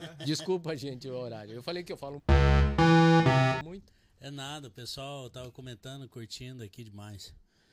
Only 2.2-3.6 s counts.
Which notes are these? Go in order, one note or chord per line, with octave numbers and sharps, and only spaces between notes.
C#2
E3
C3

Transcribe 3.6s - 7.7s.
muito. É nada, o pessoal tava comentando, curtindo aqui demais.